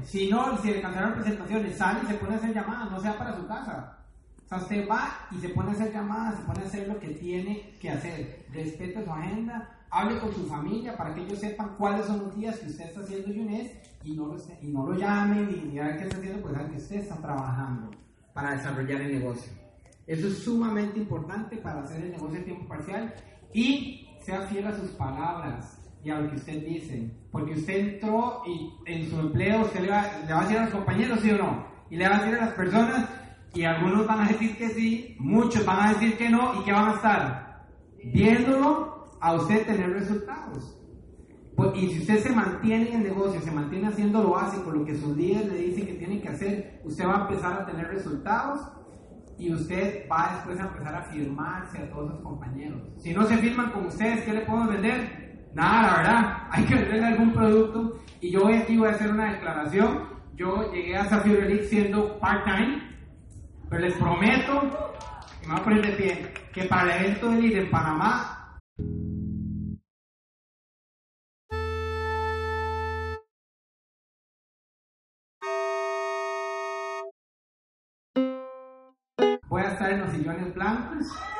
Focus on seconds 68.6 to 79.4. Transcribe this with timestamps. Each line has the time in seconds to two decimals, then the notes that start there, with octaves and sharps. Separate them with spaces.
68.79 E1 E2 G#2 G#3
71.51 E2 A4 A5
75.42 G4 E5 A#5 C#6 D#6
78.16 C4
79.19 B3 G#4